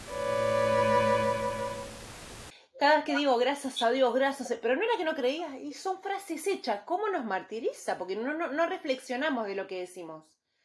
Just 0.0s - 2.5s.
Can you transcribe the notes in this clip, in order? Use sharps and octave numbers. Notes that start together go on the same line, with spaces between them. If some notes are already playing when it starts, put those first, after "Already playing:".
A2 B4 C#5 D5